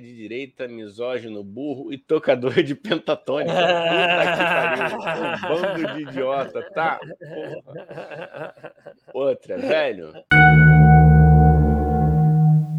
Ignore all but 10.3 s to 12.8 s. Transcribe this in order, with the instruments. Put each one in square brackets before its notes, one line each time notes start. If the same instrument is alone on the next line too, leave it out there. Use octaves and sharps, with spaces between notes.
[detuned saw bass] D2 [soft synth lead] D#3 [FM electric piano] F#5